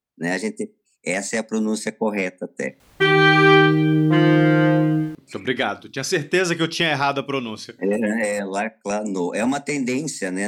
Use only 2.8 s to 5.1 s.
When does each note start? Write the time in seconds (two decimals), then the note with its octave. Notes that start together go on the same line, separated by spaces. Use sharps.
3.01 D#3 G4
4.11 F3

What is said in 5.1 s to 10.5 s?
Muito obrigado. Tinha certeza que eu tinha errado a pronúncia. É, é laclano. É uma tendência, né?